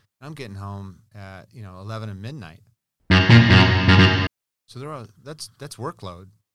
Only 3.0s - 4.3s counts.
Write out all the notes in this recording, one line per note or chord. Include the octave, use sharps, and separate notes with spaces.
F#2
A#2
F#2
F#2
F#2